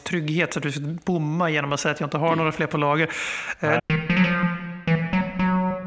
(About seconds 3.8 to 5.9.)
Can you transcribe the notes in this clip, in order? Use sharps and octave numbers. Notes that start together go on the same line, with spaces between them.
D#3
F3
F#3
F3
E3
F#3
F#3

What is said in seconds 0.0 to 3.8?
trygghet så att du ska bomma genom att säga att jag inte har några fler på lager. Eh, Nej.